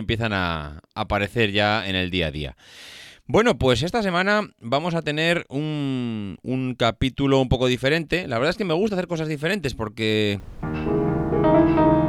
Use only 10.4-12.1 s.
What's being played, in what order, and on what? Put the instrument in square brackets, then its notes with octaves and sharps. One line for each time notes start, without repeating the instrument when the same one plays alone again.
[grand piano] D#2
C#3 E3 G#3
D#2
C#3 E3 G#3
[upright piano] D#4
[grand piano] D#2 [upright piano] E4
[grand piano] C#3 E3 G#3 [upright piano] D#4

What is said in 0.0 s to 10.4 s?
empiezan a aparecer ya en el día a día. Bueno, pues esta semana vamos a tener un, capítulo un poco diferente. La verdad es que me gusta hacer cosas diferentes porque